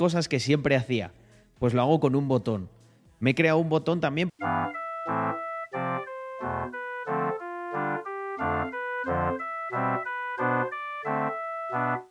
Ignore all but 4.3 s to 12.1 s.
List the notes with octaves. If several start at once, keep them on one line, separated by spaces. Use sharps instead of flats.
G2 E3 B3 F5
E5
A2 E3 A3 C4
C3 F3 C4 D5
C5
E2 B2 A3
B4
D3 F3 A3 C4 A4
F4
D3 G3 D4
G4
F2 D3 A3 D4 F5
B4
F2 D3 F3 C5
E5
B2 G3 C4 E5
B4
B2 B3 D4 C5
D5
D3 A3 C4 E5
B2 B3 D4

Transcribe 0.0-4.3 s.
cosas que siempre hacía, pues lo hago con un botón. Me he creado un botón también